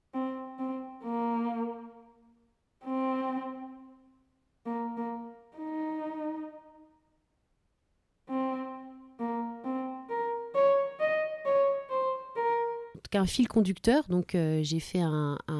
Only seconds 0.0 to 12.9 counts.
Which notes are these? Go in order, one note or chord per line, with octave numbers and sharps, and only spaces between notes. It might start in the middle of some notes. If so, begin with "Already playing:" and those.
C4
C4
A#3
C4
A#3
A#3
D#4
C4
A#3
C4
A#4
C#5
D#5
C#5
C5
A#4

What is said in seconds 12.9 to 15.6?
tout cas un fil conducteur. Donc euh, j'ai fait un,